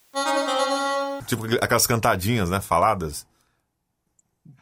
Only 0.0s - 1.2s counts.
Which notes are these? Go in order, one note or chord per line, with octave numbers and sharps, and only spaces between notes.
C#4
D#4
C#4
C4
C#4
C#4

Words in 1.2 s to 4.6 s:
Tipo aquelas cantadinhas, né, faladas.